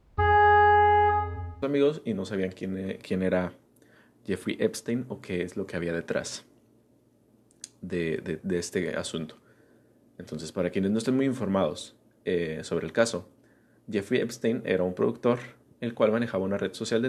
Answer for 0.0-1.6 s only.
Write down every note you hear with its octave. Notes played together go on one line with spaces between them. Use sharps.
F2 G#4